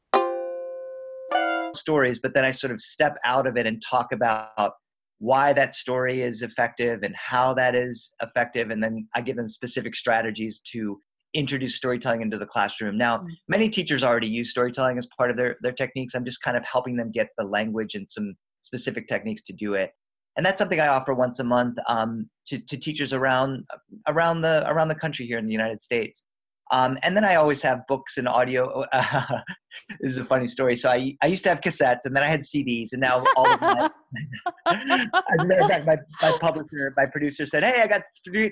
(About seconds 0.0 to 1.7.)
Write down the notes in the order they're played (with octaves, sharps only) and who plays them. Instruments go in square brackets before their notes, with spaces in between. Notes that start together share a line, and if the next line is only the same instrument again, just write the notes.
[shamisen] F4 G4 [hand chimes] C5
[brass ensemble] E4 F5 [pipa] D5 F#5